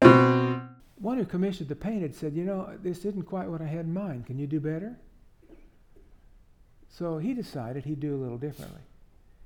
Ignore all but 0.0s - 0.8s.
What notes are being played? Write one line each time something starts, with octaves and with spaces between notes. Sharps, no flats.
B2 C4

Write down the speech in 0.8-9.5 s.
one who commissioned the painting said, You know, this isn't quite what I had in mind. Can you do better? So he decided he'd do a little differently.